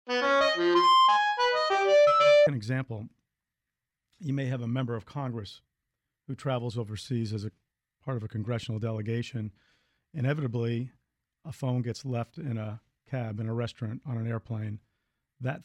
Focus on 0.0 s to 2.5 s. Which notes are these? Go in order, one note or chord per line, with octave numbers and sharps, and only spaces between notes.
B3
C#4
D#5
F3
C6
G#5
B4
D#5
G4
D5
E6
D5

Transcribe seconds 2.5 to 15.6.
an example. You may have a member of Congress who travels overseas as a part of a congressional delegation. Inevitably, a phone gets left in a cab in a restaurant on an airplane, that